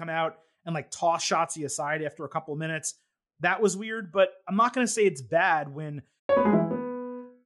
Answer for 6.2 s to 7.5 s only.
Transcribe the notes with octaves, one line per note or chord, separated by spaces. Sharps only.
C#5
B3 B4
G#3 G#4
E3 E4
B3